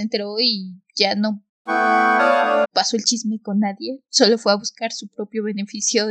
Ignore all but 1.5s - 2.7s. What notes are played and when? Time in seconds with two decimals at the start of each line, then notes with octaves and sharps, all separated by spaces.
1.68 A3 B3 E4 B4 G5 C#6
2.19 C#5 D5 F5 A5 D#6 F6
2.42 A3 D4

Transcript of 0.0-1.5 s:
se enteró y ya no